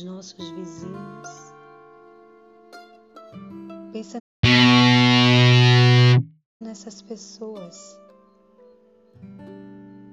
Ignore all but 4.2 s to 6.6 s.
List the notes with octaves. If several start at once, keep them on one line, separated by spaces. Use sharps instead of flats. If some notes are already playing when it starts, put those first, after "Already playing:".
B2